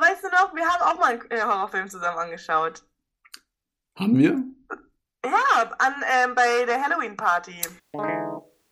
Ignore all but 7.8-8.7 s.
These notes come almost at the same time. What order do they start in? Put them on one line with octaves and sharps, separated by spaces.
D3 G#3 D#4 E3